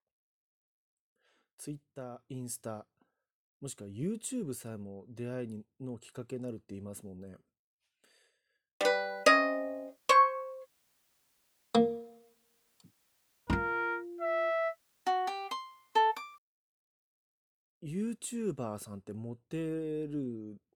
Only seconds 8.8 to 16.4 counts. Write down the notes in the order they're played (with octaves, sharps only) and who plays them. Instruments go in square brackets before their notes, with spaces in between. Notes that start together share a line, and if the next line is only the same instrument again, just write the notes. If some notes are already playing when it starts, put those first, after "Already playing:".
[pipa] G3 B4
C3 C#4 D#5
C5 C#5 C#6
[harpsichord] A#3
[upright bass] E4 F4 [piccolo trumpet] A#4
[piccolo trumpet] E5
[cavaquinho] F#4
G4
C6
A4
D6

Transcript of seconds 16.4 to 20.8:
YouTuber さんってモテる